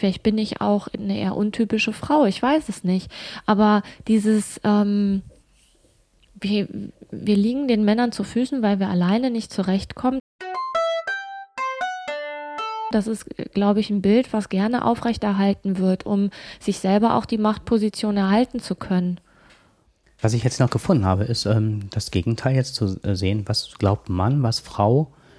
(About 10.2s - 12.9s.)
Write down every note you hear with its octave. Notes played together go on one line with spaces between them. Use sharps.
F#4
C6
E5
G5
C5
F#5
D4
A4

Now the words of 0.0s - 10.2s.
Vielleicht bin ich auch eine eher untypische Frau, ich weiß es nicht. Aber dieses ähm, wir, wir liegen den Männern zu Füßen, weil wir alleine nicht zurechtkommen.